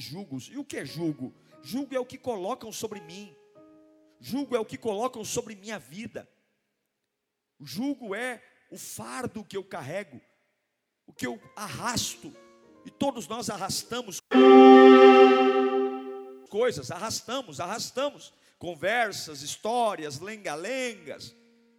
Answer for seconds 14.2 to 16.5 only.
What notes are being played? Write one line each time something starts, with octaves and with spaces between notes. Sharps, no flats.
C4 G4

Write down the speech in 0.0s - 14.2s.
julgos, e o que é julgo? Julgo é o que colocam sobre mim, julgo é o que colocam sobre minha vida, julgo é o fardo que eu carrego, o que eu arrasto, e todos nós arrastamos